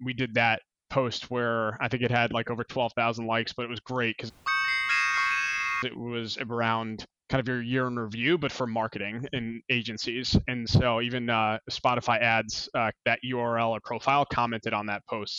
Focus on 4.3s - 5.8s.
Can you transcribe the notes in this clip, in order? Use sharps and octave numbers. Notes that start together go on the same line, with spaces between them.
C#6 D#6 G6 C#7
A#6 C7
F6 G#6 A#6 C7 D#7 E7
C#6 F6 C7
D#7